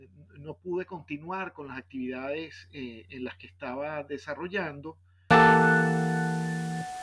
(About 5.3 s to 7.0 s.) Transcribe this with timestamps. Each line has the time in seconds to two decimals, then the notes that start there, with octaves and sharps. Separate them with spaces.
5.31 E3 A#3 G4 A4 F#5 A5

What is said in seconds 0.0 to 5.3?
no pude continuar con las actividades eh, en las que estaba desarrollando